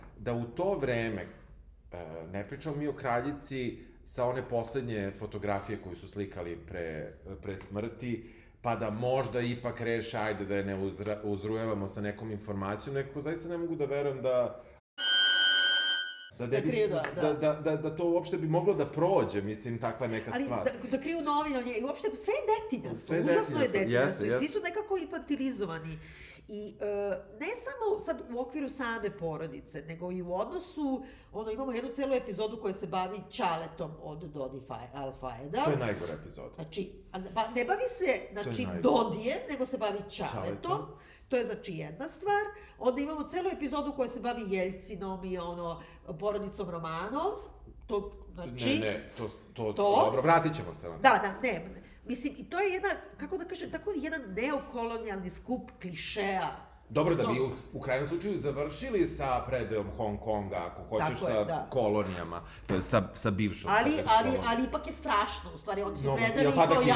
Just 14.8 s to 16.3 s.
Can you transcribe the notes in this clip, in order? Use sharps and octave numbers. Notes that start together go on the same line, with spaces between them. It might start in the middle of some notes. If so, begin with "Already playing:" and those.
F#6 G6